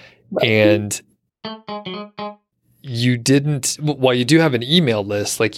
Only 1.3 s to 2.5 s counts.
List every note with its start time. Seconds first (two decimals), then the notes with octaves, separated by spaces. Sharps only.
1.45 A3
1.69 G#3
1.86 F#3
1.94 G#3
2.19 G#3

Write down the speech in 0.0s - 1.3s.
Right. And